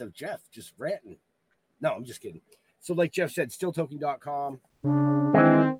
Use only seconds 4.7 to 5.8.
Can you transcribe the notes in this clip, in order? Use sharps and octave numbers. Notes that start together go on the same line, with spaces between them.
C#3 D4
D#3 E3 G#3 C4